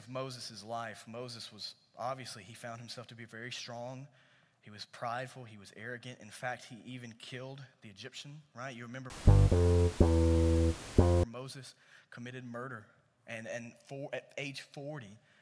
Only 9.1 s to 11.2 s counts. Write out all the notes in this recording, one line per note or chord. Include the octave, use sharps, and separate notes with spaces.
G1 G2
F2
E2
F2